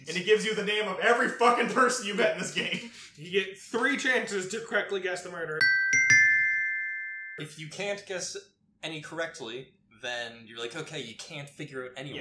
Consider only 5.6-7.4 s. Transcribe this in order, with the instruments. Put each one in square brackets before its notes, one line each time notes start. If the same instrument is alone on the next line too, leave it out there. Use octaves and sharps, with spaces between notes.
[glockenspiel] G6 B6
C7
A6 C7